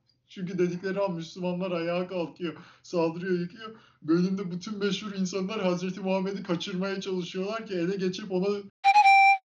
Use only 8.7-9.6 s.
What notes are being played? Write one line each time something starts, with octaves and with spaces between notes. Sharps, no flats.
G5
G#5
G5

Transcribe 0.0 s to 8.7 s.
Çünkü dedikleri an Müslümanlar ayağa kalkıyor, saldırıyor, yıkıyor. Bölümde bütün meşhur insanlar Hazreti Muhammed'i kaçırmaya çalışıyorlar ki ele geçip ona